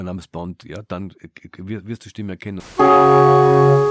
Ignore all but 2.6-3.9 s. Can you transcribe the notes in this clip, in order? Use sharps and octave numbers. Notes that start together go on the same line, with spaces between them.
C#3 F#4 G#4 C#6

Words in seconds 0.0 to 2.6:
Name ist Bond, ja, dann wirst du Stimme erkennen.